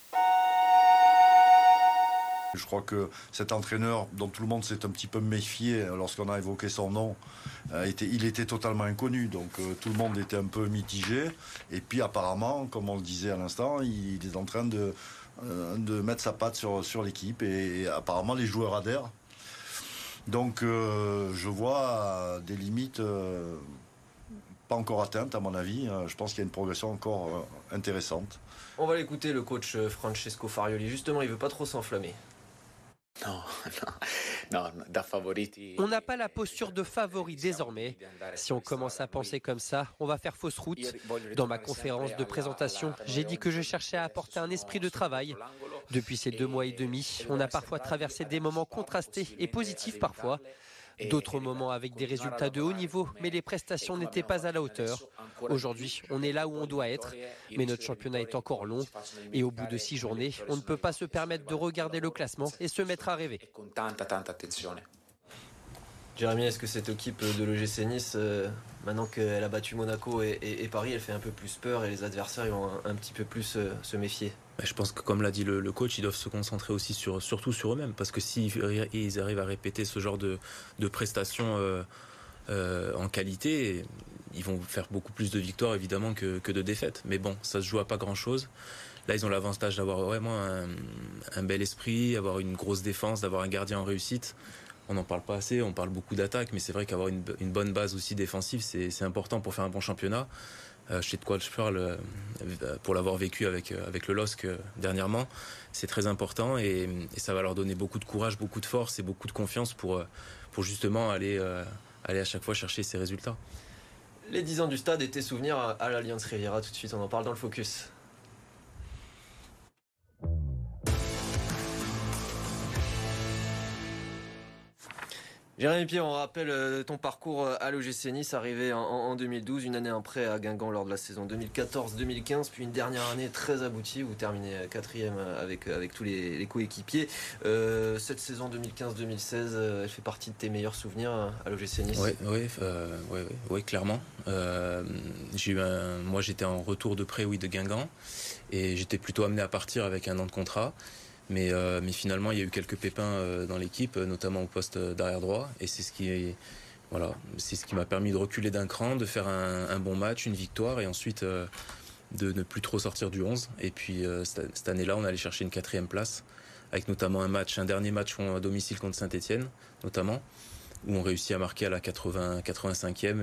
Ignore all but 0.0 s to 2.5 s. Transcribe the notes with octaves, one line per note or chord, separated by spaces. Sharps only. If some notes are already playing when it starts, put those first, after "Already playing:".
F#5 A#5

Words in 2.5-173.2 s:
Je crois que cet entraîneur, dont tout le monde s'est un petit peu méfié lorsqu'on a évoqué son nom, euh, était, il était totalement inconnu. Donc euh, tout le monde était un peu mitigé. Et puis apparemment, comme on le disait à l'instant, il, est en train de, euh, de mettre sa patte sur, sur l'équipe. Et, apparemment, les joueurs adhèrent. Donc je vois des limites pas encore atteintes, à mon avis. je pense qu'il y a une progression encore intéressante. On va l'écouter, le coach euh, Francesco Farioli. Justement, il veut pas trop s'enflammer. Non, non, On n'a pas la posture de favori désormais. Si on commence à penser comme ça, on va faire fausse route. Dans ma conférence de présentation, j'ai dit que je cherchais à apporter un esprit de travail. Depuis ces deux mois et demi, on a parfois traversé des moments contrastés et positifs parfois. D'autres moments avec des résultats de haut niveau, mais les prestations n'étaient pas à la hauteur. Aujourd'hui, on est là où on doit être, mais notre championnat est encore long. Et au bout de six journées, on ne peut pas se permettre de regarder le classement et se mettre à rêver. Jérémy, est-ce que cette équipe de l'OGC Nice, euh, maintenant qu'elle a battu Monaco et, Paris, elle fait un peu plus peur et les adversaires vont un, petit peu plus euh, se méfier? Je pense que, comme l'a dit le, coach, ils doivent se concentrer aussi sur, surtout sur eux-mêmes. Parce que s'ils arrivent à répéter ce genre de, prestations euh, en qualité, ils vont faire beaucoup plus de victoires évidemment que, de défaites. Mais bon, ça se joue à pas grand-chose. Là, ils ont l'avantage d'avoir vraiment un, bel esprit, avoir une grosse défense, d'avoir un gardien en réussite on n'en parle pas assez, on parle beaucoup d'attaques, mais c'est vrai qu'avoir une, bonne base aussi défensive, c'est important pour faire un bon championnat. Euh, je sais de quoi je parle euh, pour l'avoir vécu avec, euh, le LOSC dernièrement. C'est très important et, ça va leur donner beaucoup de courage, beaucoup de force et beaucoup de confiance pour, justement aller, à chaque fois chercher ces résultats. Les 10 ans du stade étaient souvenirs à l'Alliance Riviera. Tout de suite, on en parle dans le focus. Jérémy Pierre, on rappelle euh, ton parcours euh, à l'OGC Nice, arrivé en, 2012, une année après à Guingamp lors de la saison 2014-2015, puis une dernière année très aboutie, où vous terminez euh, quatrième avec, tous les, coéquipiers. cette saison 2015-2016, elle fait partie de tes meilleurs souvenirs à l'OGC Nice? Oui, oui, oui, clairement. j'ai eu moi, j'étais en retour de prêt oui, de Guingamp, et j'étais plutôt amené à partir avec un an de contrat. Mais, euh, mais finalement, il y a eu quelques pépins euh, dans l'équipe, notamment au poste d'arrière droit. Et c'est ce qui voilà, c'est ce qui m'a permis de reculer d'un cran, de faire un, bon match, une victoire, et ensuite euh, de ne plus trop sortir du 11. Et puis cette, année-là, on allait chercher une quatrième place, avec notamment un match, un dernier match à domicile contre Saint-Etienne, notamment, où on réussit à marquer à la 80, 85e.